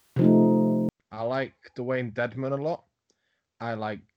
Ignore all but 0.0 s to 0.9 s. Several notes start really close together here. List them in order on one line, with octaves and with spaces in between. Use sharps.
C3 F3 D#4 A3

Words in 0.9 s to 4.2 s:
I like Dewayne Dedmon a lot. I like